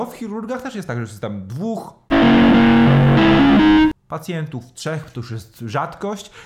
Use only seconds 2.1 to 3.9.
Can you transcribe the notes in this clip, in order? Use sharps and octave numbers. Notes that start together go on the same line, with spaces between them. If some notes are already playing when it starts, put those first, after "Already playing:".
Already playing: C#4 E4
A#3
A#3
C#3
G#3 E4
C#4
G#3
D#4